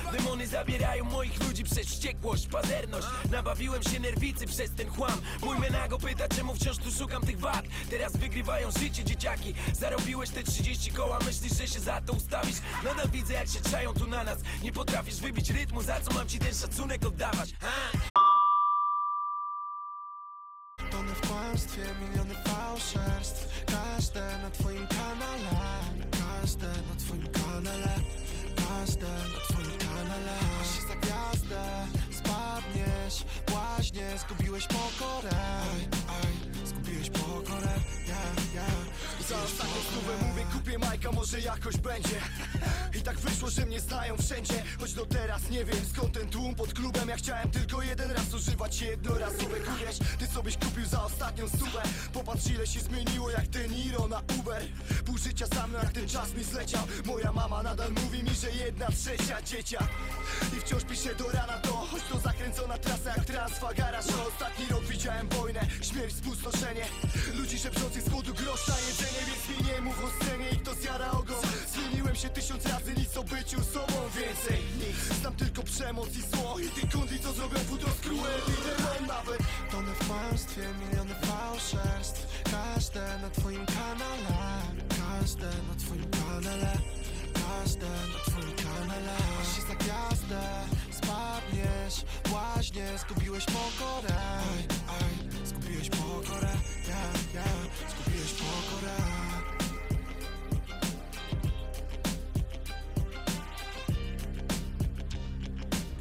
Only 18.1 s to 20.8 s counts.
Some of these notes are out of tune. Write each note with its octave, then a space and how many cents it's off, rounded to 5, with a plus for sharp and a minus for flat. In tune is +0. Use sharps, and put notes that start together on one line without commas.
B5 -10 D6 +0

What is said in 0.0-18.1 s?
Demony zabierają moich ludzi przez wściekłość, pazerność. Nabawiłem się nerwicy przez ten chłam. Mój menago pyta, czemu wciąż tu szukam tych wad Teraz wygrywają życie dzieciaki. Zarobiłeś te 30 koła, myślisz, że się za to ustawisz? Nadal widzę jak się czają tu na nas. Nie potrafisz wybić rytmu, za co mam ci ten szacunek oddawać ha?